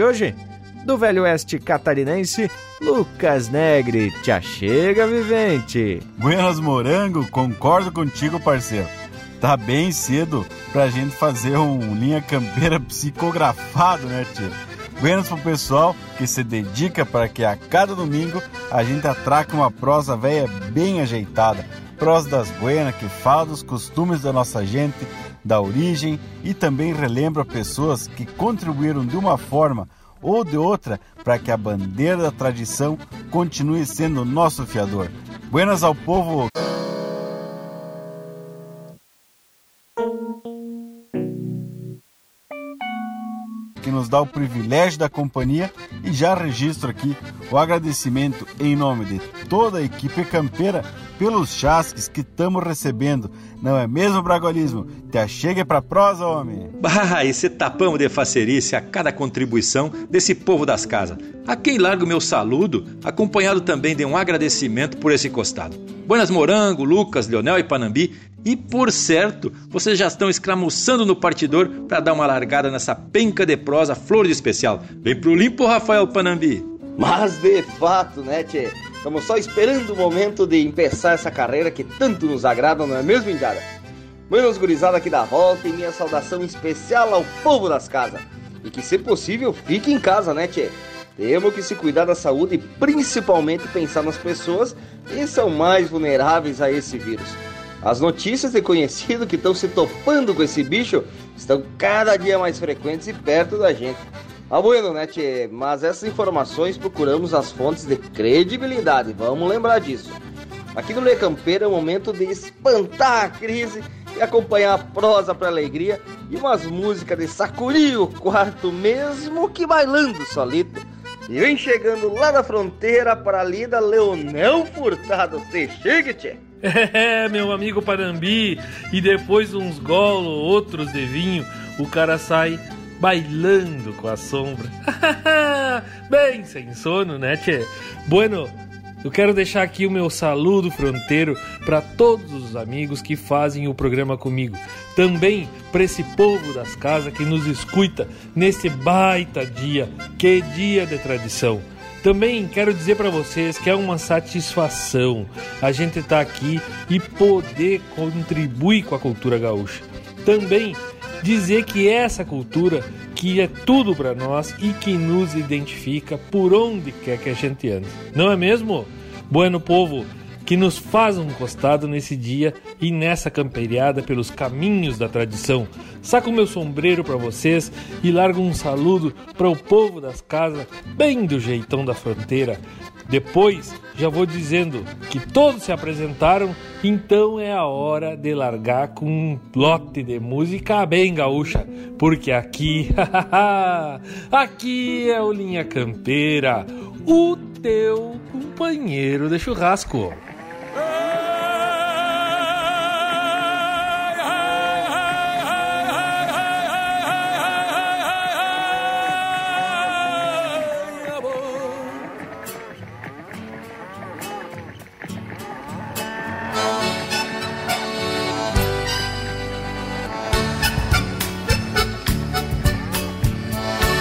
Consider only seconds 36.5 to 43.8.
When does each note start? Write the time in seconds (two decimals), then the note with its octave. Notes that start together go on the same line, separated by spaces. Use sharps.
36.55 C#3 E3 F3 G#3 B3 D#4
39.97 A3 A#3 A#4
40.45 A#3
41.14 B2 D#3 F#3
42.51 C#4 D5
42.81 A3 B3 F#5 C#6